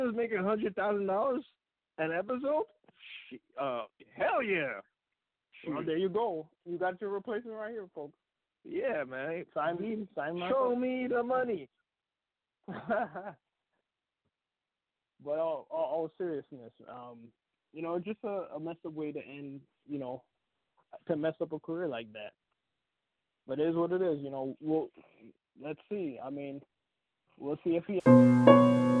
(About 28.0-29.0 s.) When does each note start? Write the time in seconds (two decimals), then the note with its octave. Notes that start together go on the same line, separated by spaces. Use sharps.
28.06 B2 C5
28.47 B3 C#5